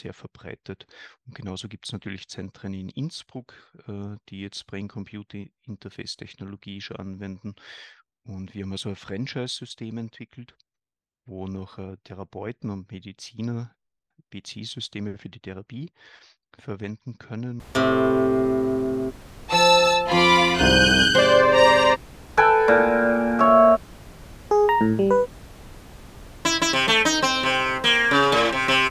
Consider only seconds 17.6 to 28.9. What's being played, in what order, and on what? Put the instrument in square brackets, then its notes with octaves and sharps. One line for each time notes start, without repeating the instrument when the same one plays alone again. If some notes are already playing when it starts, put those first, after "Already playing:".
[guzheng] A2 C3
[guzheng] F3 [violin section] A5 E6
[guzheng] F2 G#5 [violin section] F4 B5 D6
[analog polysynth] C2 D#7 [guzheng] G#2 [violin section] F#6 G6
[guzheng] C3 G#3 C4 [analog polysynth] C5 D5
[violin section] A#5
[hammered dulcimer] A4 B4 G5 G#5
A#2
C#5 E5
[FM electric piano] G#4
A#5
A2
G3
B4
[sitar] E4
E4
C3
A3
D#4
C4
C3
A#3
C#3
A2
C3
C3